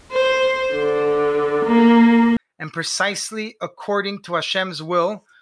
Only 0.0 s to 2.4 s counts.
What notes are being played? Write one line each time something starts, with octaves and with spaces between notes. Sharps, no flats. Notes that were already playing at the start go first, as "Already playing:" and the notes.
C5
D3
A#3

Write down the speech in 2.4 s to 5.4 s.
and precisely according to Hashem's will